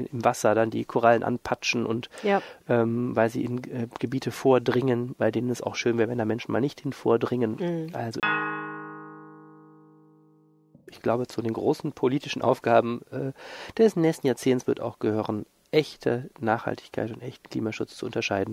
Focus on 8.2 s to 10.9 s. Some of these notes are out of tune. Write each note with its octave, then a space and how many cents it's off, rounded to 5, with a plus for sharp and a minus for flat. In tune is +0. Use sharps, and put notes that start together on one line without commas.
D#3 +0 G#3 +0 G#5 +40